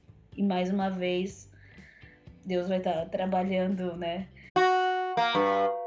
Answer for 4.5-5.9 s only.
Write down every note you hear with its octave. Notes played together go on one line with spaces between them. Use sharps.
F#4
A#3
G2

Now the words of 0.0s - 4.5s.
e, e mais uma vez Deus vai estar trabalhando, né?